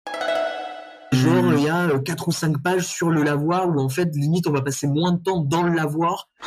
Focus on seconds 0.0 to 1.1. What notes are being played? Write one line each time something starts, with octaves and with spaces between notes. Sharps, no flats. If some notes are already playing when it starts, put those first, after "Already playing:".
G#5
E5
F#5
E5
F#5